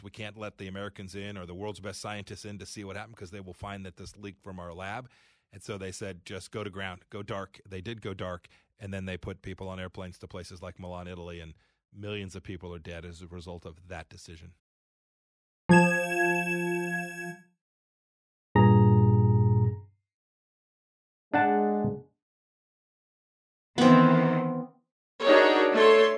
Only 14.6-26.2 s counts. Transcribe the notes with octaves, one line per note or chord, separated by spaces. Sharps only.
F3 G#6 E7
G2 A#2 G#4 A#5 A#6
G#3 D4 F#5 A5
D#3 E3 B3 C4
D4 D#4 F#4 G#4 A#4 C#5
A3 A4 C#5 C6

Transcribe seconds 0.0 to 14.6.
We can't let the Americans in or the world's best scientists in to see what happened because they will find that this leaked from our lab. And so they said, just go to ground, go dark. They did go dark. And then they put people on airplanes to places like Milan, Italy, and millions of people are dead as a result of that decision.